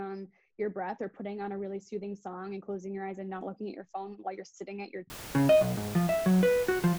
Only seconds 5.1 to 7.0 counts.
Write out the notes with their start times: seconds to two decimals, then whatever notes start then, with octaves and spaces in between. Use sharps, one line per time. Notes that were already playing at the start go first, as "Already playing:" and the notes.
5.35 C#3
5.49 D#5
5.61 B1
5.77 G#2
5.95 F3
6.09 E5
6.26 F#3
6.43 B4
6.68 F#4
6.84 F3